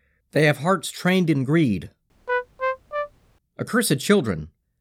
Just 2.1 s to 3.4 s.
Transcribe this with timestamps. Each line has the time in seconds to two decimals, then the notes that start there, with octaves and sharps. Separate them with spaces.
2.29 B4
2.61 C5
2.93 D5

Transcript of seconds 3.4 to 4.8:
accursed children.